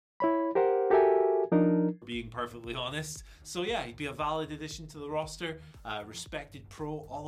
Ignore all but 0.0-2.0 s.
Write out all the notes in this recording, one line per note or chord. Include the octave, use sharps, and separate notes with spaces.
E4 C#5 B5
G4 A#4 C5 F#5
F#4 G4 A4 A#4 E5 G#5
F3 D4 D#4 A#4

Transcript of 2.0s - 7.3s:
being perfectly honest. So, yeah, he'd be a valid addition to the roster, uh, respected pro, all